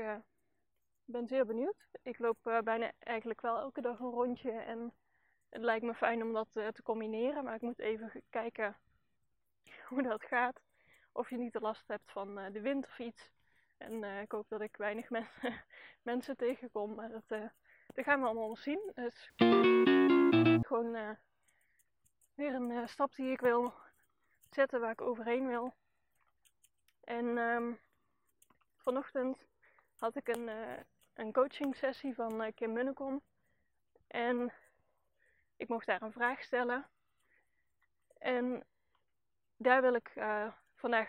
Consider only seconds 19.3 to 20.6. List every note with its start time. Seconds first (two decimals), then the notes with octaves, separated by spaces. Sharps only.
19.41 A#3 F4
19.52 G4
19.64 F#4
19.87 C#4 F#4
20.10 F4
20.32 A#2 E4
20.46 E4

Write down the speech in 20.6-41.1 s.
gewoon weer een stap die ik wil zetten waar ik overheen wil. En um, vanochtend had ik een, een coaching sessie van Kim Munnekom. En ik mocht daar een vraag stellen. En daar wil ik vandaag